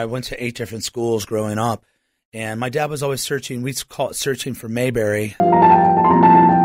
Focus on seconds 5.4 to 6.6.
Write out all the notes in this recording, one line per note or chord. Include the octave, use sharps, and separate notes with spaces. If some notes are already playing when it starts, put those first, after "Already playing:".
Already playing: G2 F3 F5
A#5
A5
G5
G5
A5
C6
C2 A#2 F3 A#5
A5
A5
G5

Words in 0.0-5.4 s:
I went to eight different schools growing up, and my dad was always searching. We call it searching for Mayberry.